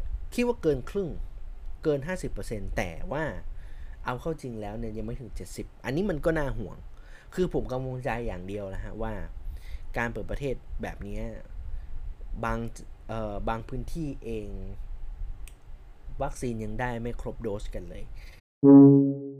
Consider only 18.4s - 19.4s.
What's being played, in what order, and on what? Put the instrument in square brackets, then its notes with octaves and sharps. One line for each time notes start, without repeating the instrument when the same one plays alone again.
[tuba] C#3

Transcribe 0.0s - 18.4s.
คิดว่าเกินครึ่งเกิน 50%แต่ว่า เอาเข้าจริงแล้วเนี่ยยังไม่ถึง 70 อันนี้มันก็น่าห่วง คือผมกังวลใจอย่างเดียวนะฮะว่าการเปิดประเทศแบบนี้บางเอ่อบางพื้นที่เองวัคซีนยังได้ไม่ครบโดสกันเลย